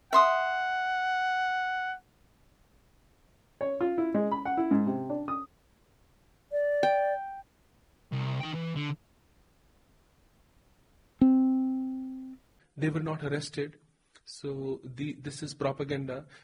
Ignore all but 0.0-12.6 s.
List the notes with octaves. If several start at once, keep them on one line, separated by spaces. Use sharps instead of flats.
E5 F#5 C6 D#6
C#5
F4
E4
G#3
B5
F#5
E4
G#2
C3
D4
D#6
D5
G5
C2
D#4 G5
E3
D3
C4